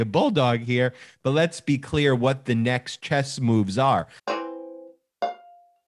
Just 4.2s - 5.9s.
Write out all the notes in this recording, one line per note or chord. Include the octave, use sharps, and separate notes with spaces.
E3 C4
F5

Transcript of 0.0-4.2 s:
bulldog here, but let's be clear what the next chess moves are.